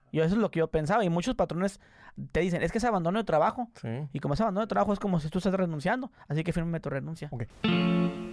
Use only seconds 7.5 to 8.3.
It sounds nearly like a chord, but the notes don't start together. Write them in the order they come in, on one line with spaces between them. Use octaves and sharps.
A3 F3 C#4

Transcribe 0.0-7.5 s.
Y eso es lo que yo pensaba. Y muchos patrones te dicen, es que es abandono de trabajo. Y como es abandono de trabajo, es como si tú estás renunciando. Así que firme tu renuncia.